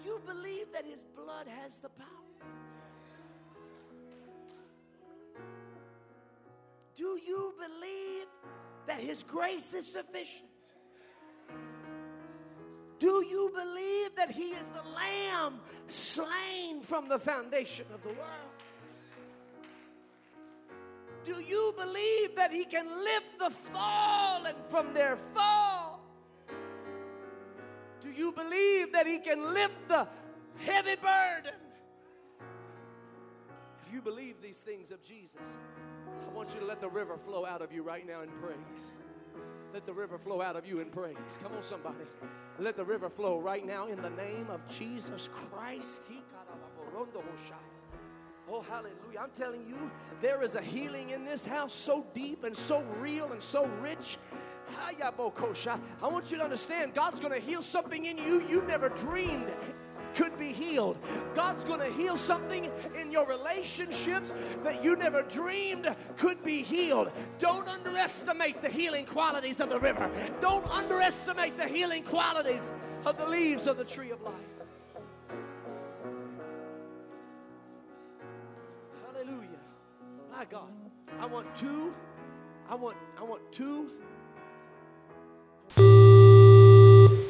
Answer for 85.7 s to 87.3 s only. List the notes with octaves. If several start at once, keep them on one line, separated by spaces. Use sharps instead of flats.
A2 G4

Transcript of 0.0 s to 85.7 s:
you believe that His blood has the power? Do you believe that His grace is sufficient? Do you believe that He is the Lamb slain from the foundation of the world? Do you believe that He can lift the fallen from their fall? Do you believe that He can lift the heavy burden? If you believe these things of Jesus, I want you to let the river flow out of you right now in praise. Let the river flow out of you in praise. Come on, somebody. Let the river flow right now in the name of Jesus Christ. Oh, hallelujah. I'm telling you, there is a healing in this house so deep and so real and so rich. I want you to understand God's going to heal something in you you never dreamed could be healed. God's going to heal something in your relationships that you never dreamed could be healed. Don't underestimate the healing qualities of the river. Don't underestimate the healing qualities of the leaves of the tree of life. Hallelujah. My God. I want two I want I want two I